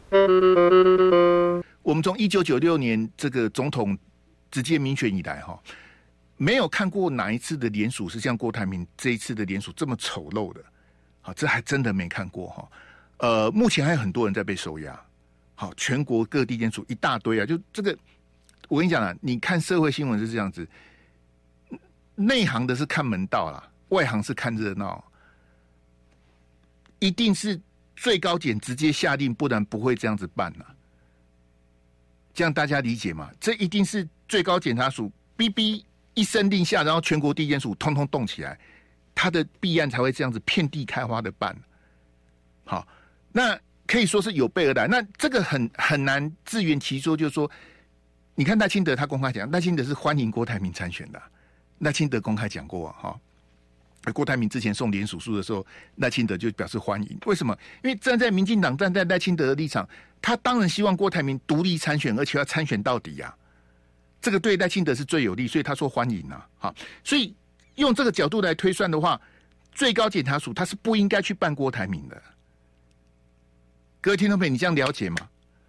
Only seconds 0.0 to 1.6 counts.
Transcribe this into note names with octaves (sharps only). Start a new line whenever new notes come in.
G3
F#3
F#3
F3
F#3
F#3
F#3
F3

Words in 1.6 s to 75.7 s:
我们从一九九六年这个总统直接民选以来哈，没有看过哪一次的联署是像郭台铭这一次的联署这么丑陋的。好，这还真的没看过哈。呃，目前还有很多人在被收押。好，全国各地联署一大堆啊。就这个，我跟你讲啊，你看社会新闻是这样子，内行的是看门道啦，外行是看热闹。一定是最高检直接下令，不然不会这样子办呐。这样大家理解吗？这一定是最高检察署哔哔一声令下，然后全国地检署通通动起来。他的弊案才会这样子遍地开花的办，好，那可以说是有备而来。那这个很很难自圆其说，就是说，你看赖清德他公开讲，赖清德是欢迎郭台铭参选的，赖清德公开讲过哈。郭台铭之前送联署书的时候，赖清德就表示欢迎。为什么？因为站在民进党站在赖清德的立场，他当然希望郭台铭独立参选，而且要参选到底呀、啊。这个对赖清德是最有利，所以他说欢迎啊。好，所以。用这个角度来推算的话，最高检察署他是不应该去办郭台铭的。各位听众朋友，你这样了解吗？